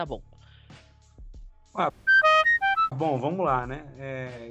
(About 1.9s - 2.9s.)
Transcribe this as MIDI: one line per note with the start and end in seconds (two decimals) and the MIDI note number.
2.07 2.22 91
2.23 2.43 75
2.45 2.56 94
2.61 2.74 79
2.76 2.84 88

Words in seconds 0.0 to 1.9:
bom? Ah,